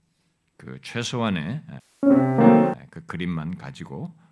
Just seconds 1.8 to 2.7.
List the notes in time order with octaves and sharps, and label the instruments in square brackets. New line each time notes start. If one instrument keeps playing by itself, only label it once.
[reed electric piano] C#4
[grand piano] C3 [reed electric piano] C4
[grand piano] D#3 F#3 A3 C4 [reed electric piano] A#3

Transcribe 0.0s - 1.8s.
그 최소한의